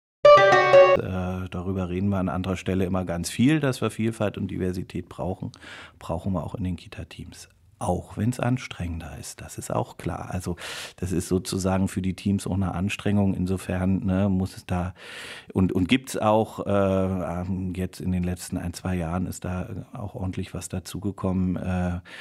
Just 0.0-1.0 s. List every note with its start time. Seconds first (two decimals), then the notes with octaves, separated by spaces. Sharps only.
0.25 D5
0.37 G4
0.52 F#4
0.73 C#5